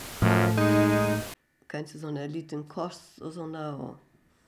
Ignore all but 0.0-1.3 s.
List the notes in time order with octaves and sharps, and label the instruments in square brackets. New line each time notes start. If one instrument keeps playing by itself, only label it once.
[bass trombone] F#2 [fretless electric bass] A2 A3 [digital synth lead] F3
[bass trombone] G#3 [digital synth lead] D#4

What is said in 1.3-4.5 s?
kannski svona lítinn koss og svona og,